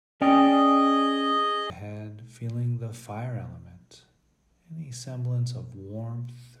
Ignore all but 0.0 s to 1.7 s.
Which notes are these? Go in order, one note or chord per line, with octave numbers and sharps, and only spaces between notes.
C#4 G#4 D5 D#5 G5